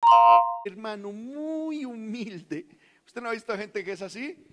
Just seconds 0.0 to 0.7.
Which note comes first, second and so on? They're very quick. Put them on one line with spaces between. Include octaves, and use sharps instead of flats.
A#5 C6 F5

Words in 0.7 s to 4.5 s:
hermano, muy humilde. ¿Usted no ha visto gente que es así?